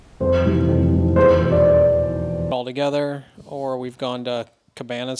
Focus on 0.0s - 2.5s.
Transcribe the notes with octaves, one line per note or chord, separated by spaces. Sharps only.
F2 C5
C3 E3
F2
C3 E3
E2 C5
B2
D5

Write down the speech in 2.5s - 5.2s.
all together, or we've gone to Cabanas